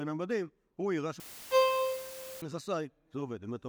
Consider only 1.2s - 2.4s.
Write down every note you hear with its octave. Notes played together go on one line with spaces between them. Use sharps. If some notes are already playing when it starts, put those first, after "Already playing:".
C5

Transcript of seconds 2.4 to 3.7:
נכסיי, זה עובד. אם אתה